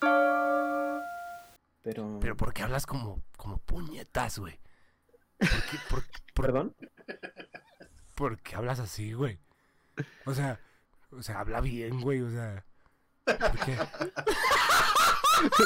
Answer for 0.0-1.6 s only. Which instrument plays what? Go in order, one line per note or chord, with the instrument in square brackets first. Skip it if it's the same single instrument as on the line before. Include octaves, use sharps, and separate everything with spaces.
[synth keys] D4 C#5 D6 [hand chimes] F5 F6